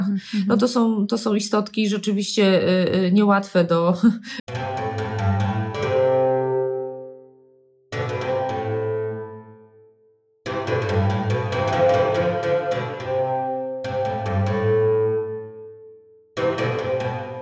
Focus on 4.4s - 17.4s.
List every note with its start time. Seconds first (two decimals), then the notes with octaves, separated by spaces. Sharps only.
4.48 B2
4.55 C3
4.77 A2
4.98 A2
5.19 G2
5.40 A2
5.75 D3
5.82 C3
7.92 B2 D3
8.09 B2
8.21 C3
8.49 A2
10.46 C3 E3
10.67 B2 D3
10.82 A2
10.89 G2
11.10 A2
11.30 B2
11.52 C3 E3
11.68 E3
11.73 D3 F3
11.89 D3
11.94 C3 E3
12.14 D3 F3
12.43 D3 F3
12.71 B2 D3
13.00 C3
13.84 C3
14.05 A2
14.26 G2
14.46 A2
16.37 C3 E3
16.58 B2 D3
16.79 C3
17.00 B2